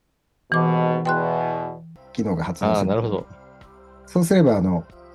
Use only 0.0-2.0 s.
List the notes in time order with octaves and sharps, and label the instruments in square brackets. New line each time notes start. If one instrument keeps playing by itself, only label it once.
[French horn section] D#2 G#2 B2 [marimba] E3 D6
[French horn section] E2 B2 [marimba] G5 C6 F#6